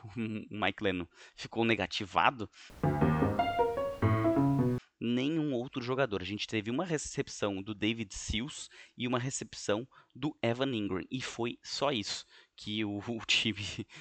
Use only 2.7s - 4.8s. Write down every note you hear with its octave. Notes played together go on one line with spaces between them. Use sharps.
D2
D#2
G#2
F5
A#4
C#5
A2
E4
C#3
B2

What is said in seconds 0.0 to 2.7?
o Mike Lennon ficou negativado,